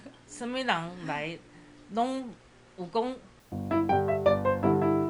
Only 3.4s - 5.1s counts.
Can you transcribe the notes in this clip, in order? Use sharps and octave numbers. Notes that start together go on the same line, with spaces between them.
G1
E4
G2 D3 G3 G5
E5
G1 D5
C5
G2 D3 G3 E4
E4